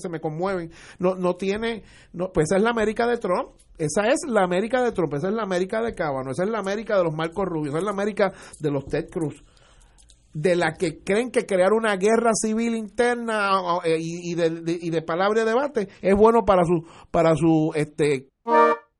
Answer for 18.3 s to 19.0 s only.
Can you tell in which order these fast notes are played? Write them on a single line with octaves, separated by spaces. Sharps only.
A#3 D#4 D5 A#4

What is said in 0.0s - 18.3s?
se me conmueven. No no tiene no pues esa es la América de Trump. Esa es la América de Trump, esa es la América de Cábano, esa es la América de los Marcos Rubio, esa es la América de los Ted Cruz de la que creen que crear una guerra civil interna eh, y, de, y de palabra y debate es bueno para sus para sus este,